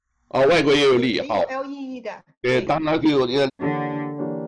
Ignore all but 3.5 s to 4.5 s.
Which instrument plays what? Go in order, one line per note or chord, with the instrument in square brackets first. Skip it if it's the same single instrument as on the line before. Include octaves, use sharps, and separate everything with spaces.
[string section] D3 [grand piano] E3 A#3 D4 G4 C#5
[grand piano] E3 A#3 D4 G4 C#5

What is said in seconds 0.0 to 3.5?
哦，外国也有利，好。L E E 的。对，当然给我